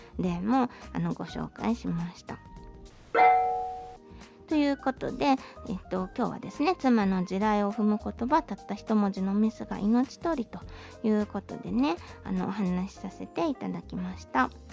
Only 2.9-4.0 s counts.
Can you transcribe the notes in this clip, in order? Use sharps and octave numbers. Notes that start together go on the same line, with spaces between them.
A#4 C#5 D5 E5 F#5 G#5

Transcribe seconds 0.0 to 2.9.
例もあのご紹介しました。